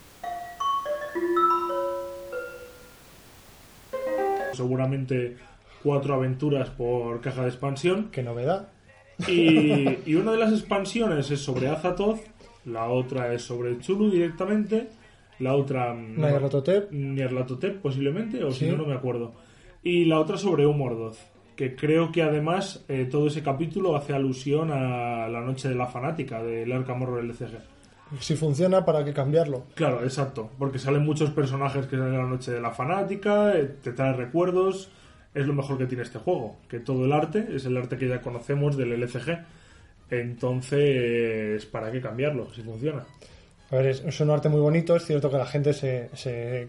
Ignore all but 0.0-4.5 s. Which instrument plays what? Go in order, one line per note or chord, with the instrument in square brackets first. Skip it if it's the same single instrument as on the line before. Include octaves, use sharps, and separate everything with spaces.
[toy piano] F5
C#6
D5
D#5
F4
E6
B5
C#5
B4
[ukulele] C5
D#4
G4
C#5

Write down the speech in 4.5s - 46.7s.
seguramente cuatro aventuras por caja de expansión. Qué novedad. Y, y una de las expansiones es sobre Azathoth, la otra es sobre Chulu directamente, la otra... mm, Nyarlathotep. Nyarlathotep, posiblemente, o si no, no me acuerdo. Y la otra sobre Umordoth, que creo que además eh, todo ese capítulo hace alusión a la noche de la fanática del Arkham Horror LCG. Si funciona, ¿para qué cambiarlo? Claro, exacto, porque salen muchos personajes que salen en la noche de la fanática, eh, te trae recuerdos, es lo mejor que tiene este juego, que todo el arte es el arte que ya conocemos del LCG. Entonces, ¿para qué cambiarlo si funciona? A ver, es, es un arte muy bonito, es cierto que la gente se, se